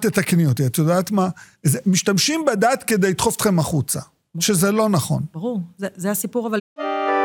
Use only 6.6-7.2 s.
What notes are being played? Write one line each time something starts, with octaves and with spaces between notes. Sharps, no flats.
D4 G4 D#5 F5
A4 B4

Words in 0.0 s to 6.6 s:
תתקני אותי, את יודעת מה? זה, משתמשים בדת כדי לדחוף אתכם החוצה, שזה לא נכון. ברור, זה, זה הסיפור אבל